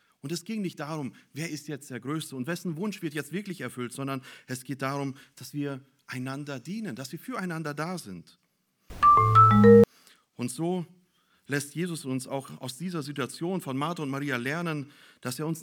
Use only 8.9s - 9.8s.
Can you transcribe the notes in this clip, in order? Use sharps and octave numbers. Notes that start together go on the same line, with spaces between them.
D6
A2
E6
G#3
A#4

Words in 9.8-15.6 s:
Und so lässt Jesus uns auch aus dieser Situation von Martha und Maria lernen, dass er uns